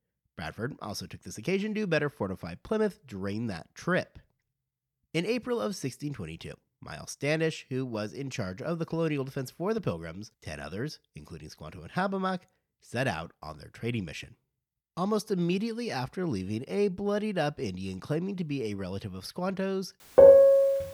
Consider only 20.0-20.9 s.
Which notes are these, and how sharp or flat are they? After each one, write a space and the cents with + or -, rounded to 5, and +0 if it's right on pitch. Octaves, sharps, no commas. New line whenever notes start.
C#5 -20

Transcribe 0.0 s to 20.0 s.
Bradford also took this occasion to better fortify Plymouth during that trip. In April of 1622, Miles Standish, who was in charge of the colonial defense for the Pilgrims, ten others, including Squanto and Hobbamock, set out on their trading mission. Almost immediately after leaving, a bloodied up Indian claiming to be a relative of Squanto's